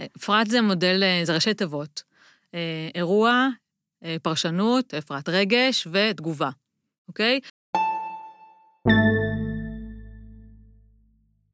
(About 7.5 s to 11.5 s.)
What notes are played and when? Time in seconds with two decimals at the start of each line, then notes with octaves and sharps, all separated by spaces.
7.75 A5
8.85 G#1 A3 A6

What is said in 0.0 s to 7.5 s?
אפרת זה מודל, אה, זה ראשי תיבות. אה, אירוע, פרשנות, אפרת רגש ותגובה. אוקיי?